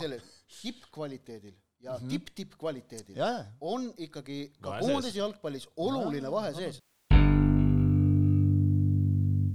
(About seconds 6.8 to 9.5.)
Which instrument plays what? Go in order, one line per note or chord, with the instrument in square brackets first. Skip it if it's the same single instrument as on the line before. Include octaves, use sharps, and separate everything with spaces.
[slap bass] G1 G2